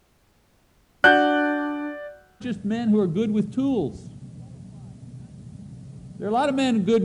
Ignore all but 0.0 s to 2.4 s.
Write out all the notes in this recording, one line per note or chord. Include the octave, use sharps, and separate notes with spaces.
D4 F#4 D5 A5 F#6 G6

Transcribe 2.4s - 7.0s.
just men who are good with tools. There are a lot of men good